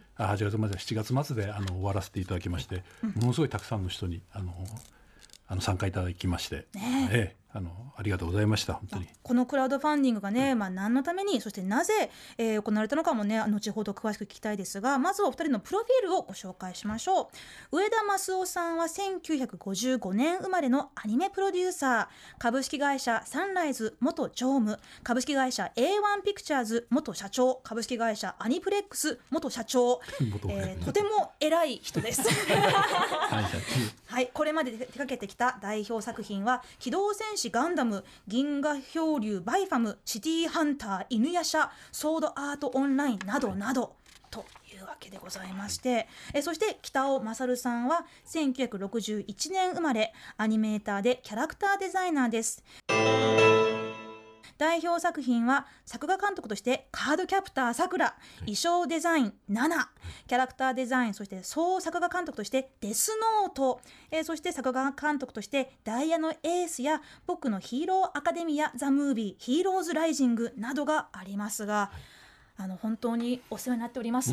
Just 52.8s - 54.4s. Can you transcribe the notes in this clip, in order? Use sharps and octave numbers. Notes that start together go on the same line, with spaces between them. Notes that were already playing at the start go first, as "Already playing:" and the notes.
A2 G4 C5
C4
A2
A3 E4 A4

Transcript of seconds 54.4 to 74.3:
代表作品は作画監督としてカードキャプターさくら衣装デザイン7 キャラクターデザインそして総作画監督としてデスノート、えーそして作画監督としてダイヤのエースや僕のヒーローアカデミアザムービーヒーローズライジングなどがありますが、あの本当にお世話になっております。